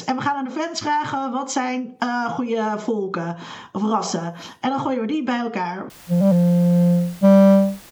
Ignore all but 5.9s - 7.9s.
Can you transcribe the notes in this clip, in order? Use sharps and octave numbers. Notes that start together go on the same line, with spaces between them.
F3
G3
F3
G3